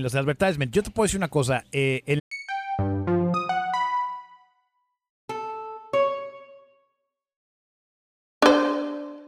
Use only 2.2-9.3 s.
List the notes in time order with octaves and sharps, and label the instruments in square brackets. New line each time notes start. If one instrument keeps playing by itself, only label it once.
[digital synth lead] C#7
G5
G2
F3
D#6
F#5
B5
[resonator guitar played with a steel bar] A4
C#5
[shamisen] D4 C5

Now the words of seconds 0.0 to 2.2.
los advertisements. Yo te puedo decir una cosa. eh, en